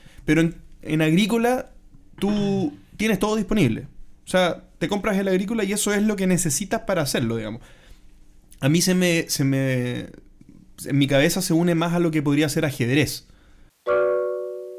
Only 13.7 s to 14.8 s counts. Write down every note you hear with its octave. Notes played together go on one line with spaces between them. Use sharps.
F#4 B4 D5 C#6 D6 F6